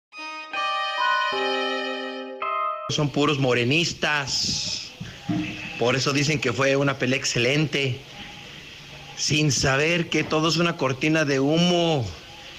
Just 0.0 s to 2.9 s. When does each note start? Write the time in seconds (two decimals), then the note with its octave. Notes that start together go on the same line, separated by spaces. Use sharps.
0.14 D#4 D#6
0.53 D5 D#5 G5 D6 D#7
0.98 B5 C6 F#6
1.32 C4 G4 G#5
2.42 D#5 E5 C6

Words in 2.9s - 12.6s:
son puros morenistas. Por eso dicen que fue una pelea excelente, sin saber que todo es una cortina de humo.